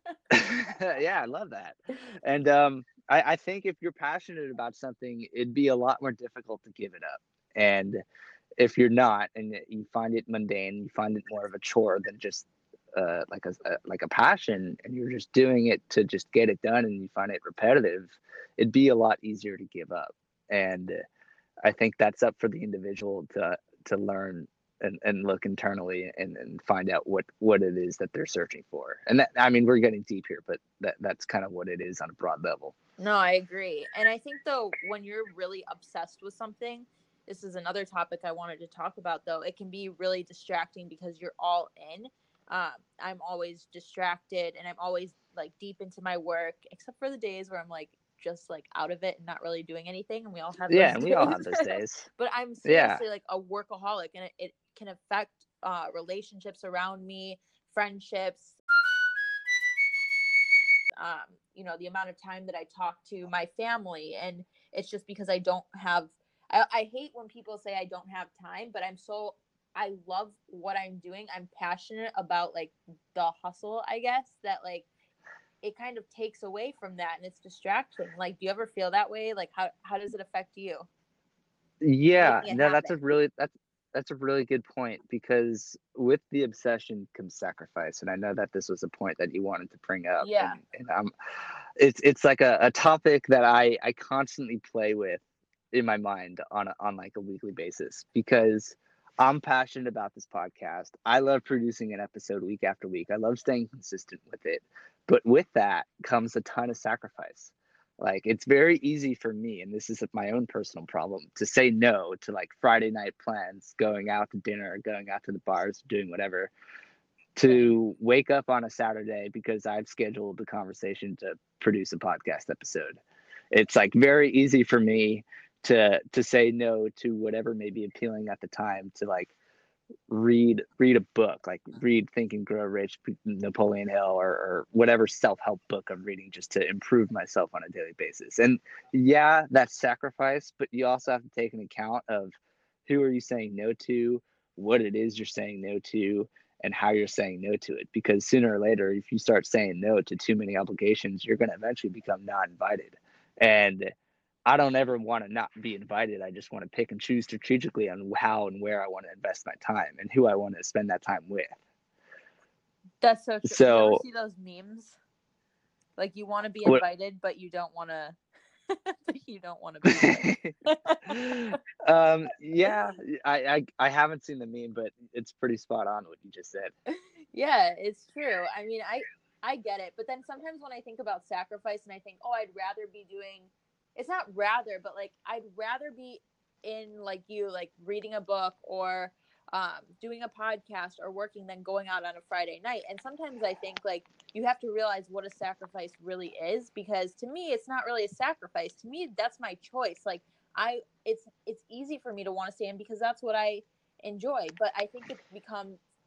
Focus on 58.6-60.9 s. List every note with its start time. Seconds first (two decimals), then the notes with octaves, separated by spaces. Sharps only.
58.69 F6
58.84 F#6
59.16 G#6
59.46 B6
59.61 B6
59.77 C#7
59.93 C#7
60.09 C#7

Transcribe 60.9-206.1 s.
Um, you know, the amount of time that I talk to my family, and it's just because I don't have. I, I hate when people say I don't have time, but I'm so I love what I'm doing. I'm passionate about like the hustle, I guess, that like it kind of takes away from that and it's distraction. Like, do you ever feel that way? Like how how does it affect you? Yeah, no, happen? that's a really that's that's a really good point because with the obsession comes sacrifice and i know that this was a point that you wanted to bring up yeah and, and um it's it's like a, a topic that i i constantly play with in my mind on a, on like a weekly basis because I'm passionate about this podcast. I love producing an episode week after week. I love staying consistent with it. But with that comes a ton of sacrifice. Like it's very easy for me, and this is my own personal problem, to say no to like Friday night plans, going out to dinner, going out to the bars, doing whatever, to wake up on a Saturday because I've scheduled the conversation to produce a podcast episode. It's like very easy for me to to say no to whatever may be appealing at the time to like read read a book like read think and grow rich napoleon hill or, or whatever self-help book i'm reading just to improve myself on a daily basis. And yeah that's sacrifice but you also have to take an account of who are you saying no to what it is you're saying no to and how you're saying no to it. Because sooner or later if you start saying no to too many obligations you're going to eventually become not invited. And I don't ever want to not be invited. I just want to pick and choose strategically on how and where I want to invest my time and who I want to spend that time with. That's so true. So, see those memes? Like you want to be invited, what, but you don't want to. you don't want to be. um. Yeah. I, I I haven't seen the meme, but it's pretty spot on what you just said. Yeah, it's true. I mean, I I get it, but then sometimes when I think about sacrifice and I think, oh, I'd rather be doing it's not rather, but like I'd rather be in like you, like reading a book or um, doing a podcast or working than going out on a Friday night. And sometimes I think like you have to realize what a sacrifice really is because to me it's not really a sacrifice. To me that's my choice. Like I it's it's easy for me to want to stay in because that's what I enjoy. But I think it becomes